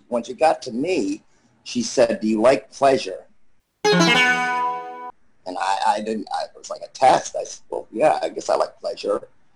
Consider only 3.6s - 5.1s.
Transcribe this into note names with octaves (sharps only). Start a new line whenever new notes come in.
G#4
F3
E4
A#3
B3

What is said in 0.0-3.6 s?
When she got to me, she said, do you like pleasure?